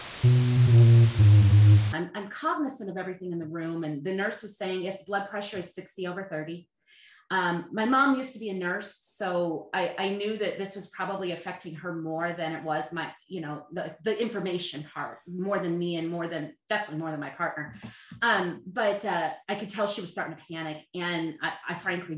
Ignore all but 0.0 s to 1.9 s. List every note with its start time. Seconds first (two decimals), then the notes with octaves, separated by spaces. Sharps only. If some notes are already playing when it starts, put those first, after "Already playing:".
0.23 B2
0.66 B2
0.71 A#2
1.18 G#2
1.39 G2
1.50 G#2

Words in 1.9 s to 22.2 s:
I'm I'm cognizant of everything in the room. And the nurse was saying, "Yes, blood pressure is 60 over 30." Um, my mom used to be a nurse, so I, I, knew that this was probably affecting her more than it was my, you know, the, the information part more than me and more than definitely more than my partner. Um, but uh, I could tell she was starting to panic, and I, I frankly